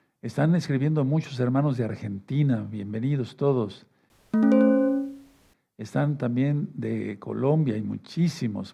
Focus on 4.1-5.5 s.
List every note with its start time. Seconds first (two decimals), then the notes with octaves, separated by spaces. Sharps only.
4.34 A3
4.43 C#4
4.52 C5
4.61 C#4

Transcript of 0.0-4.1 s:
Están escribiendo muchos hermanos de Argentina, bienvenidos todos.